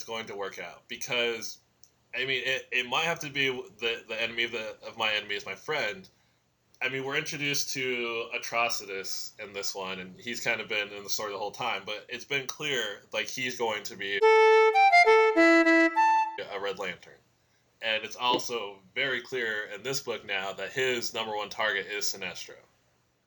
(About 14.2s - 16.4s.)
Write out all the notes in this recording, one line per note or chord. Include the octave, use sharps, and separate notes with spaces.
A4
G5
F5
A4
E4
E4
A5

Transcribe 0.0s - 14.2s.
going to work out because, I mean, it, it might have to be the the enemy of the of my enemy is my friend. I mean, we're introduced to Atrocitus in this one, and he's kind of been in the story the whole time. But it's been clear, like he's going to be